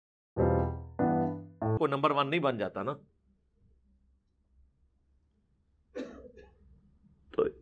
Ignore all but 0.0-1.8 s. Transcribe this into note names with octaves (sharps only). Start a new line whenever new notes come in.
E2 B2 G3 C4 F4
G2 E3 B3 D4
A2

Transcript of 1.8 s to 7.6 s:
کوئی نمبر ون نہیں بن جاتا نا۔ تو